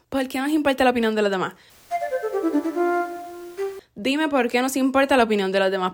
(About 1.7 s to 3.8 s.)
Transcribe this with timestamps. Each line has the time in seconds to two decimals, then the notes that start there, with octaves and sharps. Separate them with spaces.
1.91 F5
2.01 D5
2.11 C5
2.22 A4
2.33 G4
2.43 E4
2.53 D4
2.64 E4
2.74 F4
3.58 G4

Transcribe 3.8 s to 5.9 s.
Dime por qué nos importa la opinión de los demás.